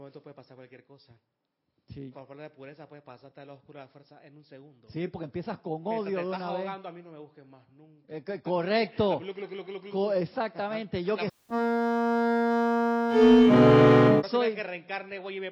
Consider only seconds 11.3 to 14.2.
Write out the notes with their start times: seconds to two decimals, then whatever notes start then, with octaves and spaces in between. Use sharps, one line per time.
11.51 A#3
13.11 B3 A4
13.48 B2 D3 G#3 C4